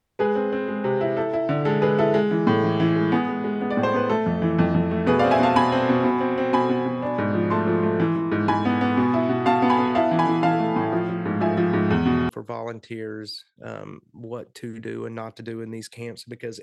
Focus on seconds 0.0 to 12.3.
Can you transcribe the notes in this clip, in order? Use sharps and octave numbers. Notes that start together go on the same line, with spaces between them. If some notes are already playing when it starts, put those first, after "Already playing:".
G#3 G#4 B4
C4
C4
G#3
C3
E4
E4 A4
E4
D3
G#3 A4
G#3 G#4 B4
E4 A4
G#3
E3
A2
E3
E3
G#3
B3 G#4
G#3
G#3
B3
D5
A2
C5
B3 B4
A3 A4
F2
E3
F2
F2
A3
B2 G#4 B4
C4 D5 F5
E5 G#5
B2 F5 A5
B2 G#5 B5
C4
B2
B2
C4
C4
B2 G#5 B5
B2
B2
D4
G#2
F3
A3 A5 C6
F3
A3
E3
E3
G#2
G#2 G#5 B5
B3
B3
B2
E4
B2
B2 F5 A5
B3
G#5 B5
B3
E4 F5 A5
E3
G#5 B5
E3
E3 F5 A5
A3
A2
F3
F3
G#2
F3 E5 G#5
F3
G#2
E2
B2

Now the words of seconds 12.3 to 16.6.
for volunteers, um, what to do and not to do in these camps, because